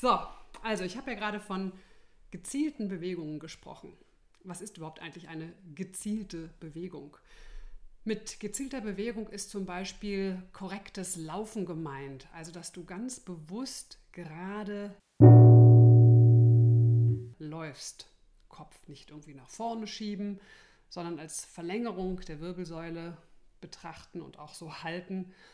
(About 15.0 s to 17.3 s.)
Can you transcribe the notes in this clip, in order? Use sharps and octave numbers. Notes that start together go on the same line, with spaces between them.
A#2 D4 F#4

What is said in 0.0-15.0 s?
So, also, ich habe ja gerade von gezielten Bewegungen gesprochen. Was ist überhaupt eigentlich eine gezielte Bewegung? Mit gezielter Bewegung ist zum Beispiel korrektes Laufen gemeint, also dass du ganz bewusst gerade